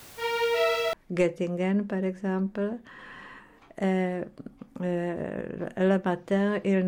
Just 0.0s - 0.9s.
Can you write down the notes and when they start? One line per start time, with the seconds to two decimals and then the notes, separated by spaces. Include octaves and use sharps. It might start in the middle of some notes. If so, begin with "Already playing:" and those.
0.17 A#4
0.52 E5